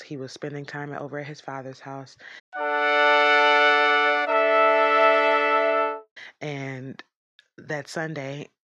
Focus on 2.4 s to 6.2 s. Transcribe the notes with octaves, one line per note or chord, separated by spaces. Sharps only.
D4 A4 D5 F#5
D4 A4 E5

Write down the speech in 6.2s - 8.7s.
and that Sunday,